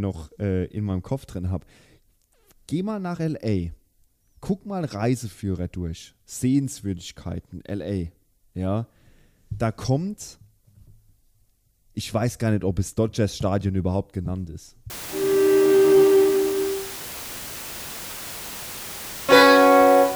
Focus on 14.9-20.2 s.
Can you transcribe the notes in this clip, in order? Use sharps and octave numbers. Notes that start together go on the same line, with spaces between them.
D#4 G4
C#4 F#4 B4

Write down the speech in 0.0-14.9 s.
noch äh, in meinem Kopf drin habe. Geh mal nach LA. Guck mal Reiseführer durch. Sehenswürdigkeiten, LA. Ja. Da kommt, ich weiß gar nicht, ob es Dodgers Stadion überhaupt genannt ist.